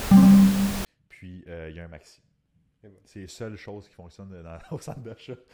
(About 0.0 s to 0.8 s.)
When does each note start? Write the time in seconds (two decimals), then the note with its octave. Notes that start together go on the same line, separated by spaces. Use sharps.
0.11 G3
0.17 C4
0.23 G3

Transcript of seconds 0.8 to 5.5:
puis euh, il y a un Maxi. C'est les seules choses qui fonctionnent dans- au centre d'achat